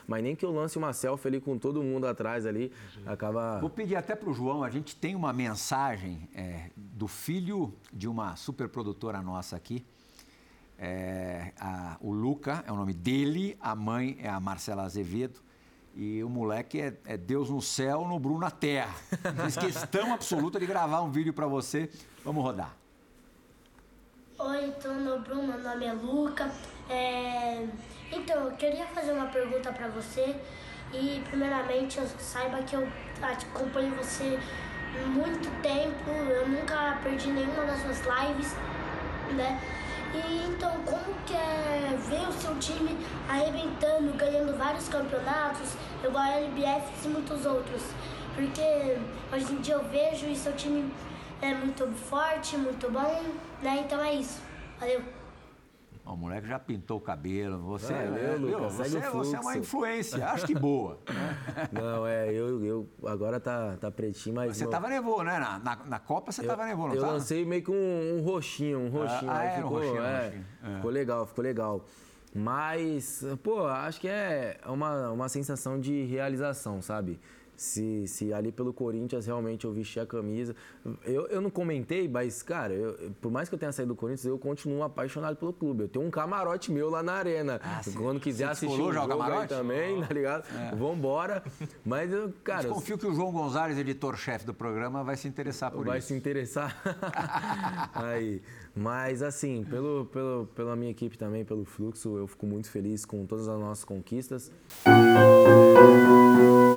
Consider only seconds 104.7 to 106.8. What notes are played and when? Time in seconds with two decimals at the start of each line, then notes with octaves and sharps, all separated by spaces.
104.86 A#2 F#5
105.15 A#2 C5
105.45 A#2 C5
105.75 B2 B4
106.05 B2
106.34 B2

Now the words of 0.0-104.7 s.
Mas nem que eu lance uma selfie ali com todo mundo atrás ali, acaba... Vou pedir até para o João, a gente tem uma mensagem é, do filho de uma superprodutora nossa aqui. É, a- o Luca é o nome dele, a mãe é a Marcela Azevedo. E o moleque é, é Deus no céu, no Bruno na terra. Fiz questão absoluta de gravar um vídeo para você. Vamos rodar. Oi, então, meu Bruno, meu nome é Luca. É, Então, eu queria fazer uma pergunta pra você. E, primeiramente, eu saiba que eu acompanho você muito tempo. Eu nunca perdi nenhuma das suas lives, né? E, então, como que é ver o seu time arrebentando, ganhando vários campeonatos, igual a LBF e muitos outros? Porque hoje em dia eu vejo e seu time é muito forte, muito bom, né? Então é isso. Valeu. O moleque já pintou o cabelo. Você, Valeu, é, Luca, viu? segue você, o você é uma influência, acho que boa. Não, é, eu, eu agora tá, tá pretinho, mas... Você meu- tava nervoso, né? Na, na, na Copa você tava nervoso, não Eu tava? lancei meio que um, um roxinho, um roxinho. ah, aí era um ficou, roxinho, um é, roxinho. É. Ficou legal, ficou legal. Mas, pô, acho que é uma, uma sensação de realização, sabe? Se, se ali pelo Corinthians realmente eu vestir a camisa. Eu, eu não comentei, mas, cara, eu- por mais que eu tenha saído do Corinthians, eu continuo apaixonado pelo clube. Eu tenho um camarote meu lá na arena. Ah, Quando quiser assistir o jogo camarote? também, tá ligado? Vambora. Mas, eu, cara... eu- Desconfio que o João Gonzalez, editor-chefe do programa, vai se interessar por vai isso. se interessar. Aí. Mas assim, pelo, pelo, pela minha equipe também, pelo fluxo, eu fico muito feliz com todas as nossas conquistas.